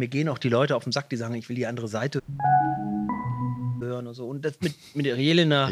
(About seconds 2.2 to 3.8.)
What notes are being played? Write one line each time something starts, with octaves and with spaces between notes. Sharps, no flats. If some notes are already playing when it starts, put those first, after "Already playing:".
C#3
G#5
C#3 F#5
D#4
G#3
D#2
B3 B5
B2
B3
B2